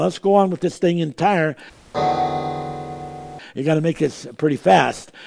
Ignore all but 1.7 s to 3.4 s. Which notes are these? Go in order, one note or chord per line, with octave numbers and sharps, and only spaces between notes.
E2 D3 D#3 F#3